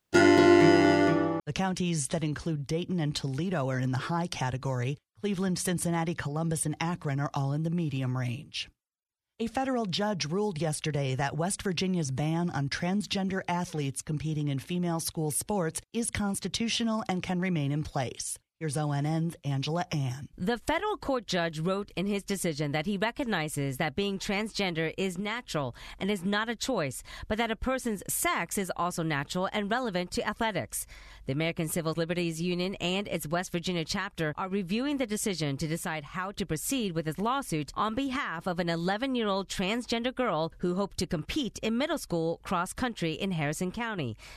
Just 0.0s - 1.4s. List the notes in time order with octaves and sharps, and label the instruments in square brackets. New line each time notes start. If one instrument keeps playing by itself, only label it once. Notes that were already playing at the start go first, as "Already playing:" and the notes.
[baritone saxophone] G2 [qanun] F4
[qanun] F4
E3
D4
E3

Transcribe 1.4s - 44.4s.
The counties that include Dayton and Toledo are in the high category. Cleveland, Cincinnati, Columbus, and Akron are all in the medium range. A federal judge ruled yesterday that West Virginia's ban on transgender athletes competing in female school sports is constitutional and can remain in place. Here's ONN's Angela An. The federal court judge wrote in his decision that he recognizes that being transgender is natural and is not a choice, but that a person's sex is also natural and relevant to athletics. The American Civil Liberties Union and its West Virginia chapter are reviewing the decision to decide how to proceed with its lawsuit on behalf of an 11 year old transgender girl who hoped to compete in middle school cross country in Harrison County.